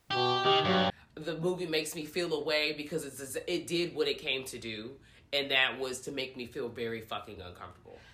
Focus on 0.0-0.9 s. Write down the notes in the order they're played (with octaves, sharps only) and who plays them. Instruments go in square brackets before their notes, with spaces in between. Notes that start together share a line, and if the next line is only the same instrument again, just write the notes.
[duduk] B2 [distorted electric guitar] G4
[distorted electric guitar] D#3 [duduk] G4
[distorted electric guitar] G2 [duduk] F#3